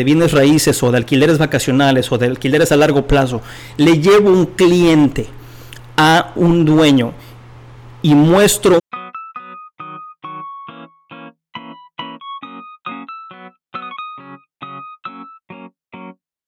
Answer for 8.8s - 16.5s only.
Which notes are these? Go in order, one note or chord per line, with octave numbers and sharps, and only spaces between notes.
F#3 B3 D#6
E6
F#3 B3 D#6
D#3 F#3 D#6
D#3 F#3 C#6
E3 A#3 C#4
E3 A#3 C#4
E3 A#3 C#4 B5
E3 A#3 C#4 B5
C#6
F#3 A#3 C#4 D#6
F#3 A#3 C#4 D#6
E6
F#3 B3
F#3 B3 E6
D#6
C#6
D#6
C#3 F#3 C#4
C#3 F#3 C#4 D#6
F#3 A#3 C#4 E6
F#3 A#3 C#4
F#3 A#3 C#4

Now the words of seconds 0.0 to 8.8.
bienes raíces o de alquileres vacacionales o de alquileres a largo plazo le llevo un cliente a un dueño y muestro